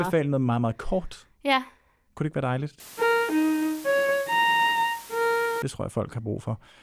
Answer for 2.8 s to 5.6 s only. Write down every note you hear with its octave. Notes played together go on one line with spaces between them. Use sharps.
A#4
D#4
C#5
A#5
A#4